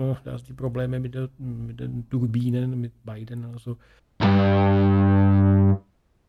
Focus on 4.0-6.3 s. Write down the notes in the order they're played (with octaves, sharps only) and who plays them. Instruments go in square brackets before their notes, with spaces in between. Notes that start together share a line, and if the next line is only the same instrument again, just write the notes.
[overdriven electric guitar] C2 G2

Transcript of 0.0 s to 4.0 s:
dass die Probleme mit, der, mit, den Turbinen, mit beiden, also